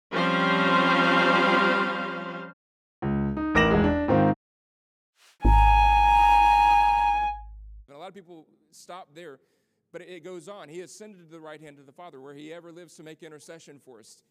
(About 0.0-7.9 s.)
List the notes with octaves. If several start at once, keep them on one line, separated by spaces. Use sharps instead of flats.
F3 G3 C4 C#4 C5 F5
C#2
D#4
A1 A#4 D6 A#6 E7 F#7
E1 G#3
D4
G#2 D#3 C4 F4
G#1 G#5 A#5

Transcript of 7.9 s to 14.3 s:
And a lot of people stop there, but it, goes on. He ascended to the right hand of the Father, where he ever lives to make intercession for us.